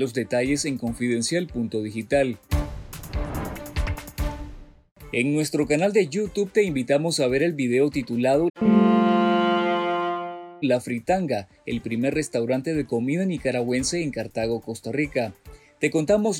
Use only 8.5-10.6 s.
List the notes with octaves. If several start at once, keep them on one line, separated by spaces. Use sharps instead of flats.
F3 G3 A3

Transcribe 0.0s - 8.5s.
los detalles en confidencial.digital. En nuestro canal de YouTube te invitamos a ver el video titulado